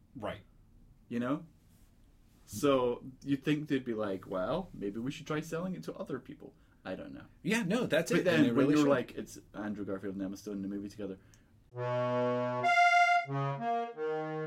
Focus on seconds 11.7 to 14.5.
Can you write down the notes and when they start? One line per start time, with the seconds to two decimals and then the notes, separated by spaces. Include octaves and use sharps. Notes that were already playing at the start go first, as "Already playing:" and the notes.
11.74 B2
12.63 F5
13.27 C#3
13.59 A#3
13.94 D#3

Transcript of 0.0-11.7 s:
Right. You know. So you'd think they'd be like, well, maybe we should try selling it to other people. I don't know. Yeah. No, that's But it. then and when really you're should. like, it's Andrew Garfield and Emma Stone in the movie together.